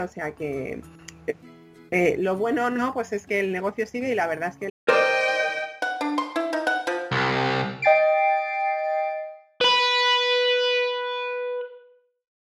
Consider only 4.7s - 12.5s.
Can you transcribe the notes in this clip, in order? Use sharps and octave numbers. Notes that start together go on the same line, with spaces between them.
A#4 C5 D5 D#5 G5
F#5
D4
C6
E4
D#4
F#5
F3
C2
D#5 G5 A6 C7 D7
B4 B5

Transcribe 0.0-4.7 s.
O sea que eh, lo bueno no, pues es que el negocio sigue y la verdad es que